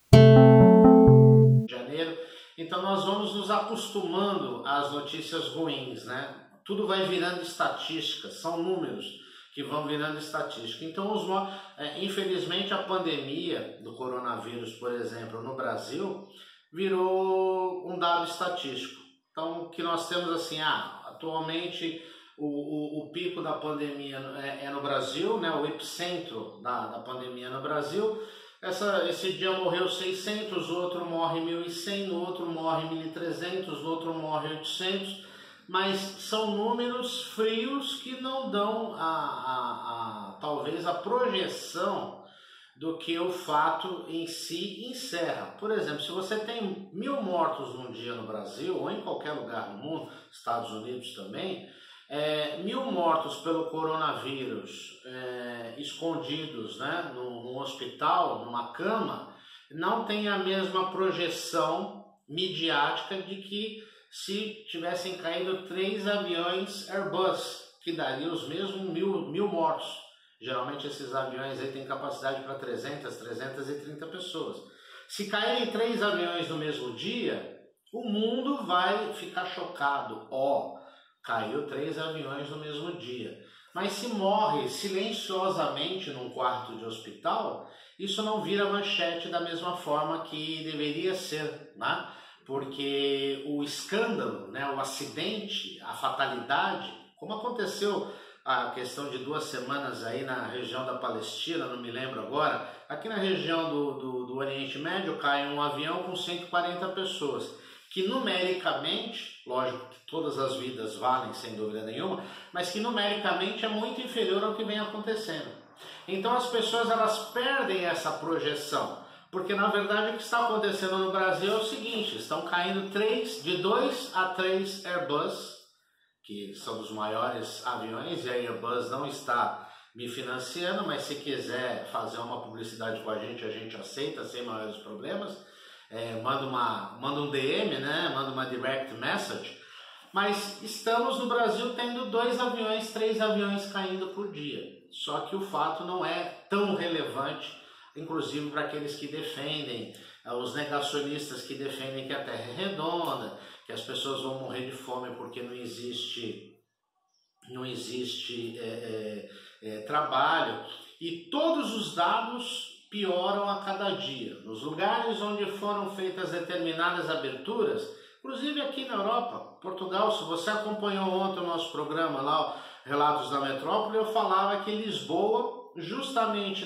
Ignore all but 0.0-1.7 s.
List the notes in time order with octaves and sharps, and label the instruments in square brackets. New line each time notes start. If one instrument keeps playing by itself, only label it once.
[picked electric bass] C3 [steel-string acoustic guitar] A3
[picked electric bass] C4
F#3
C4
C3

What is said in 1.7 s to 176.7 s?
Janeiro. Então nós vamos nos acostumando às notícias ruins, né? Tudo vai virando estatística, são números que vão virando estatística. Então, os, é, infelizmente, a pandemia do coronavírus, por exemplo, no Brasil, virou um dado estatístico. Então, que nós temos assim, ah, atualmente o, o, o pico da pandemia é, é, no Brasil, né, o epicentro da, da pandemia no Brasil. Essa, esse dia morreu 600, o outro morre 1.100, no outro morre 1.300, no outro morre 800 mas são números frios que não dão a, a, a, talvez a projeção do que o fato em si encerra. Por exemplo, se você tem mil mortos num dia no Brasil ou em qualquer lugar no mundo, Estados Unidos também, é, mil mortos pelo coronavírus é, escondidos né, num, num hospital, numa cama, não tem a mesma projeção midiática de que se tivessem caído três aviões Airbus, que daria os mesmos mil, mil mortos. Geralmente esses aviões aí têm capacidade para 300, 330 pessoas. Se caírem três aviões no mesmo dia, o mundo vai ficar chocado. Ó, oh, caiu três aviões no mesmo dia. Mas se morre silenciosamente num quarto de hospital, isso não vira manchete da mesma forma que deveria ser, né? Porque o escândalo, né, o acidente, a fatalidade, como aconteceu a questão de duas semanas aí na região da Palestina, não me lembro agora, aqui na região do, do, do Oriente Médio cai um avião com 140 pessoas, que numericamente, lógico que todas as vidas valem sem dúvida nenhuma, mas que numericamente é muito inferior ao que vem acontecendo. Então as pessoas elas perdem essa projeção Porque na verdade o que está acontecendo no Brasil é o seguinte: estão caindo três, de dois a três Airbus, que são os maiores aviões, e a Airbus não está me financiando, mas se quiser fazer uma publicidade com a gente, a gente aceita sem maiores problemas. É, manda, uma, manda um DM, né? manda uma direct message. Mas estamos no Brasil tendo dois aviões, três aviões caindo por dia. Só que o fato não é tão relevante inclusive para aqueles que defendem, eh, os negacionistas que defendem que a Terra é redonda, que as pessoas vão morrer de fome porque não existe não existe é, é, é, trabalho e todos os dados pioram a cada dia. Nos lugares onde foram feitas determinadas aberturas, inclusive aqui na Europa, Portugal, se você acompanhou ontem o nosso programa lá, Relatos da Metrópole, eu falava que Lisboa justamente